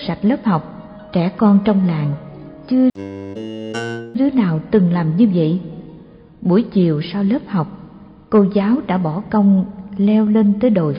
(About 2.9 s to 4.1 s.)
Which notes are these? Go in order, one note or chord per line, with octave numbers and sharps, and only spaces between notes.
G2
A2
A#2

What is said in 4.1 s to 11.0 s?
đứa nào từng làm như vậy. Buổi chiều sau lớp học, cô giáo đã bỏ công leo lên tới đồi